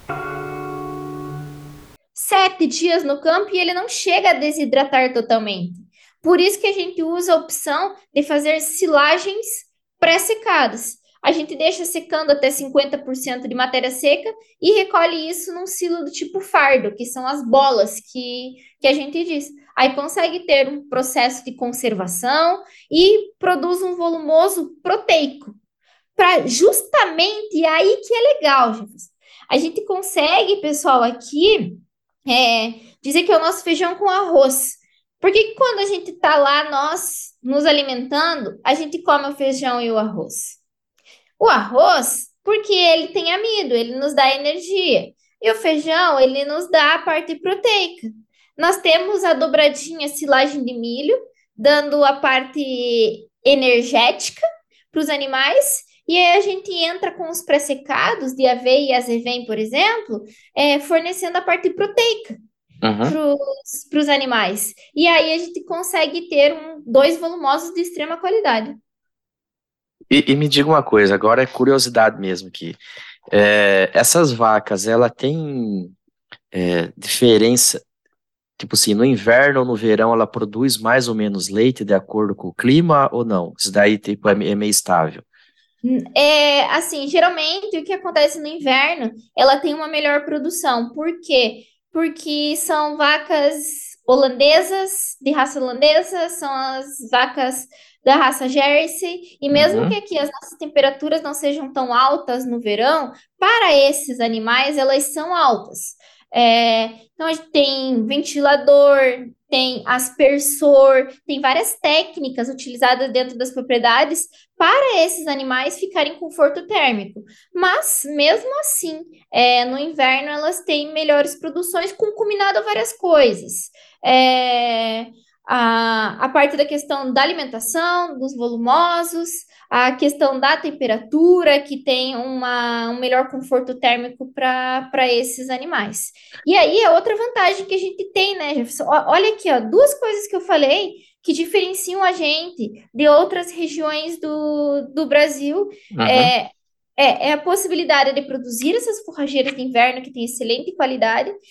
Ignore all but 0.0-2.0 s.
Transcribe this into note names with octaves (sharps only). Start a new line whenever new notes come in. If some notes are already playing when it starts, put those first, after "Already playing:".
D3 F#4 G#4 F5 F6